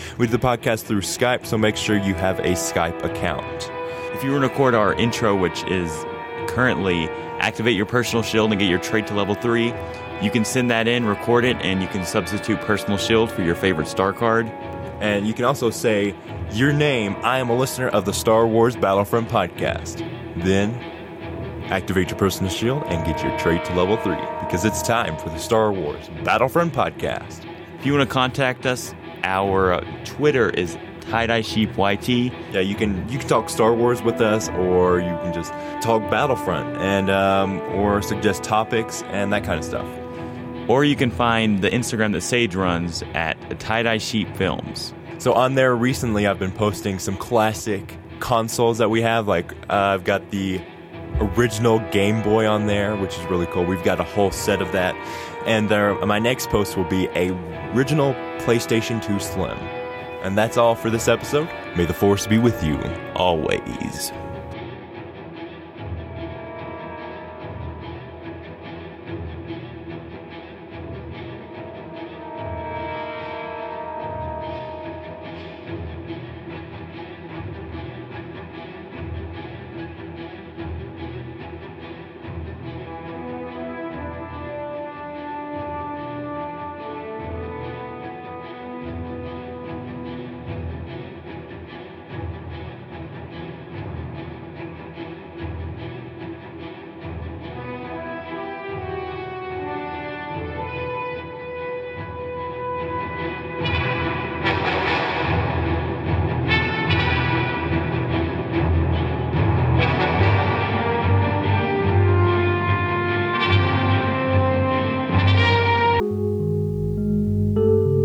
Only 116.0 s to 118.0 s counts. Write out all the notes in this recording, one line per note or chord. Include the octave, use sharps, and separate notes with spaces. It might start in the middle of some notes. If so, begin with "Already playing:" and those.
Already playing: G#3 F#4 G#4
G2
D#3
G#1
G#3
G2
A3 G4 A4
C#3